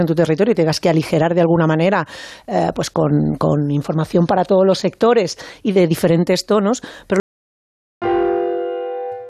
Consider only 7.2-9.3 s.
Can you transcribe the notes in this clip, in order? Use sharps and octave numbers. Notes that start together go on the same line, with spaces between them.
F4 G4 B4